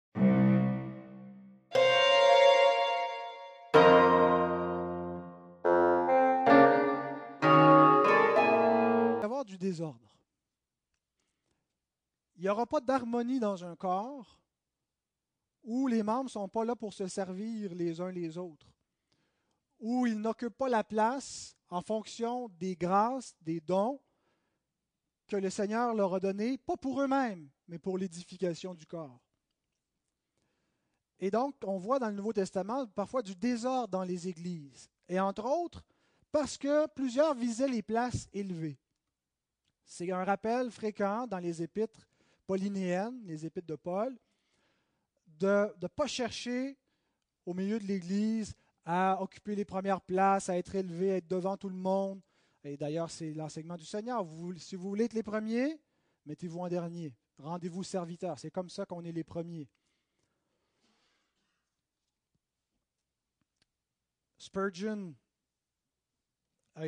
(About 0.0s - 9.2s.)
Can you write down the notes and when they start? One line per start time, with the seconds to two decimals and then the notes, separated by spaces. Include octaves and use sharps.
0.16 C2
1.75 A#4 C5 C#5 F5
3.74 F2 A#4 C5 D#5
5.64 F2
6.08 C4
6.46 C#3 A#3 D4
7.42 D#3 C#4 F#4 G#4 C#5
8.04 G#3 A4 A#4 D5
8.36 A2 A#3 E5 G#5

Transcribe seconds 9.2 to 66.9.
avoir du désordre. Il n'y aura pas d'harmonie dans un corps où les membres ne sont pas là pour se servir les uns les autres, où ils n'occupent pas la place en fonction des grâces, des dons que le Seigneur leur a donnés, pas pour eux-mêmes, mais pour l'édification du corps. Et donc, on voit dans le Nouveau Testament parfois du désordre dans les églises. Et entre autres, parce que plusieurs visaient les places élevées. C'est un rappel fréquent dans les épîtres paulinéennes, les épîtres de Paul, de ne pas chercher au milieu de l'Église à occuper les premières places, à être élevé, à être devant tout le monde. Et d'ailleurs, c'est l'enseignement du Seigneur. si vous voulez être les premiers, mettez-vous en dernier. Rendez-vous serviteurs. C'est comme ça qu'on est les premiers. Spurgeon a